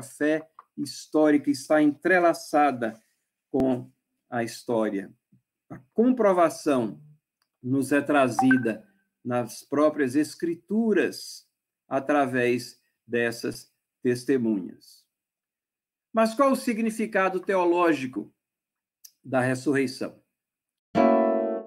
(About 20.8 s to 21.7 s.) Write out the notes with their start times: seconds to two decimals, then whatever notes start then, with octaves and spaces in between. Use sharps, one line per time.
20.95 A3 A#3 C#4 E4 F#4